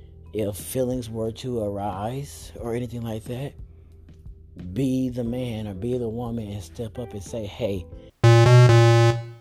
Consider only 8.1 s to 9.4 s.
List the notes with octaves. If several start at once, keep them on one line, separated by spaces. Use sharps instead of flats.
A#2
B2
A#2